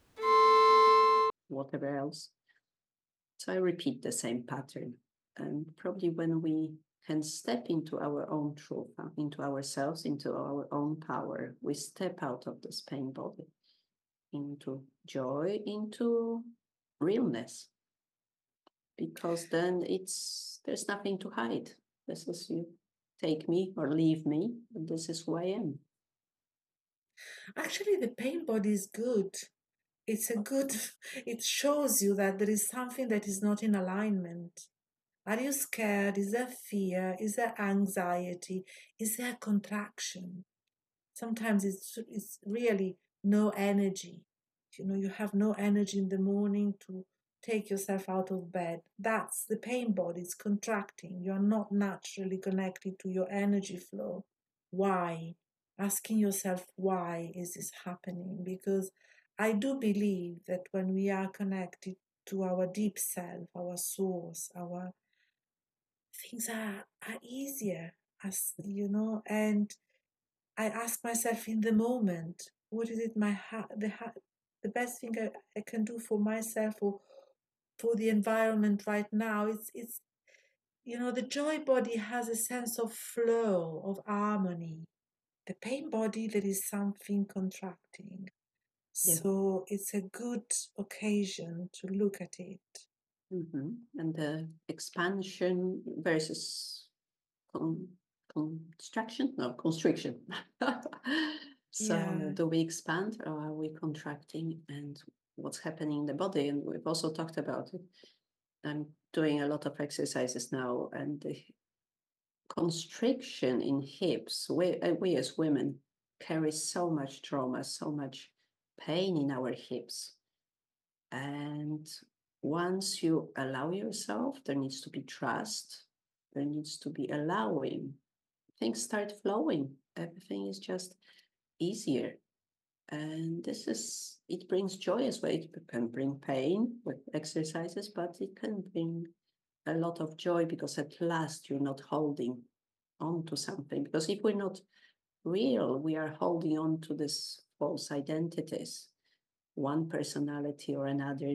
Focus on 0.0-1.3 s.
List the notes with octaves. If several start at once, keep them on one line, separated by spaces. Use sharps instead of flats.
A4 C6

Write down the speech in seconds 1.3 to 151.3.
whatever else. So I repeat the same pattern. And probably when we can step into our own truth, into ourselves, into our own power, we step out of this pain body into joy, into realness. Because then it's there's nothing to hide. This is you take me or leave me. And this is who I am. Actually, the pain body is good. It's a oh. good, it shows you that there is something that is not in alignment. Are you scared? Is there fear? Is there anxiety? Is there contraction? Sometimes it's, it's really no energy. You know, you have no energy in the morning to take yourself out of bed. That's the pain body, it's contracting. You're not naturally connected to your energy flow. Why? Asking yourself, why is this happening? Because I do believe that when we are connected to our deep self, our source, our things are, are easier as you know and I ask myself in the moment, what is it my heart the heart the best thing I, I can do for myself or for the environment right now? It's it's you know, the joy body has a sense of flow, of harmony. The pain body, there is something contracting. Yeah. So it's a good occasion to look at it. Mm-hmm. And the expansion versus con- construction? No, constriction. so yeah. do we expand or are we contracting? And what's happening in the body? And we've also talked about it. I'm doing a lot of exercises now, and the constriction in hips, we, uh, we as women carry so much trauma, so much pain in our hips. And once you allow yourself, there needs to be trust, there needs to be allowing. Things start flowing. Everything is just easier. And this is, it brings joy as well. It can bring pain with exercises, but it can bring a lot of joy because at last you're not holding on to something. Because if we're not real, we are holding on to this false identities one personality or another.